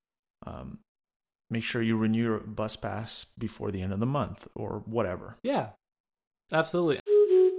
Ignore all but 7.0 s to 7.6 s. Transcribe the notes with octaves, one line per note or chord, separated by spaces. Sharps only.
G#4
F#4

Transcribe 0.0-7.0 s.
um, make sure you renew your bus pass before the end of the month or whatever. Yeah, absolutely.